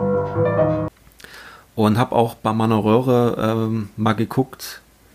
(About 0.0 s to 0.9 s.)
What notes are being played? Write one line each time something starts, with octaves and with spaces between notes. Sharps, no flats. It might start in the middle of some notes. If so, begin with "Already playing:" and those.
Already playing: G1
G2
A1
D5
D#2 D#5